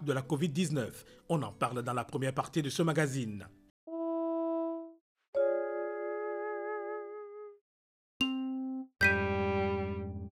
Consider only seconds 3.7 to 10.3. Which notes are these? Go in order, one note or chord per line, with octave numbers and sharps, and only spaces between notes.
E4
F4 G#4 C#5 D5
C4 F7
F2 G#2 G3 G6 B6 D#7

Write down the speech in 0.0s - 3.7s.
de la Covid-19. On en parle dans la première partie de ce magazine.